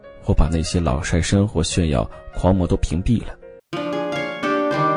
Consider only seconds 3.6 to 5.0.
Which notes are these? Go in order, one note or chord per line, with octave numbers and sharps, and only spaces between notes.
F3 D4
G#4
C#5 F5
D4 G4 A4
D#3 G3 D4 C5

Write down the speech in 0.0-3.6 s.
：“我把那些老晒生活、炫耀狂魔都屏蔽了，